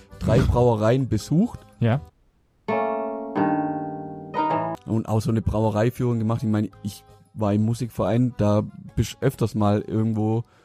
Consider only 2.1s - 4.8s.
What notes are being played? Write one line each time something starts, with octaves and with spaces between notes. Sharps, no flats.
A3 A#3 C#4
G2 D#3
D#4 A#4 B4 D#5
A2 E3